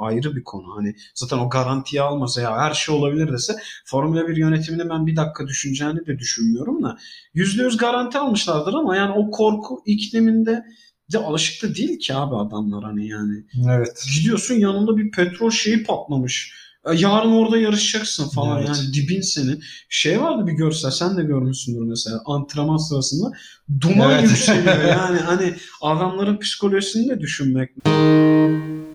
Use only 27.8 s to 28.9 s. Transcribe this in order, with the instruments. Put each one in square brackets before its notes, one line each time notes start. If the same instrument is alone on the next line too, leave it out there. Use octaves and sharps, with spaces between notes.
[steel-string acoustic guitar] D#3 G#3 D#4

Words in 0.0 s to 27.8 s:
ayrı bir konu. Hani zaten o garantiyi almasa ya her şey olabilir dese Formula 1 yönetimini ben bir dakika düşüneceğini de düşünmüyorum da yüzde yüz garanti almışlardır ama yani o korku ikliminde de alışık da değil ki abi adamlar hani yani. Evet. Gidiyorsun yanında bir petrol şeyi patlamış. E, Yarın orada yarışacaksın falan Evet. yani dibin senin. Şey vardı bir görsel sen de görmüşsündür mesela antrenman sırasında duman Evet. yükseliyor yani hani adamların psikolojisini de düşünmek